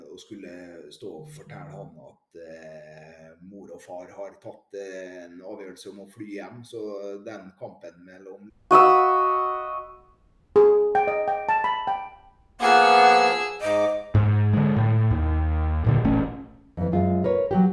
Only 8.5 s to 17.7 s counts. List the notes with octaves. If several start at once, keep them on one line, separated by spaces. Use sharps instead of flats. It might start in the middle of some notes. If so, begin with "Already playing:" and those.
F#4 D#5 B5 E6
G#4
G5
D#5
G5
A5
B5
G5
F3 A#3 B3 G#4 F#5 E6
G#2 D#5 D6
G#2
D3 G#3
A2
D#2
D#1 A#2 D3
E1 A1 A3 C#4
F2 E3
F#2 G#3 F4
A#4 B4 C#5
F#3 F#4 G4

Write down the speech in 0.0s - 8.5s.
og skulle stå og fortelle han at eh, mor og far har tatt eh, en avgjørelse om å fly hjem. Så den kampen mellom